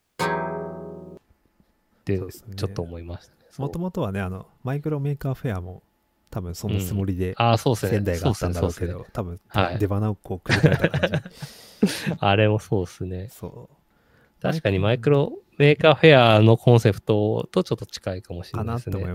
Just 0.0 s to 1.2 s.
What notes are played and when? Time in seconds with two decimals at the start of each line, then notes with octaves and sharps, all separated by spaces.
0.19 E2 F#3 D#4 E4 G4 G#4